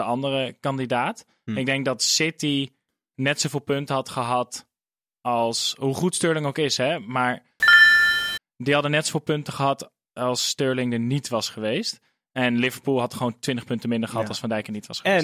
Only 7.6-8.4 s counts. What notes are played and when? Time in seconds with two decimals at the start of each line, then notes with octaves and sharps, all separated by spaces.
7.63 A6
7.68 F6
7.73 A6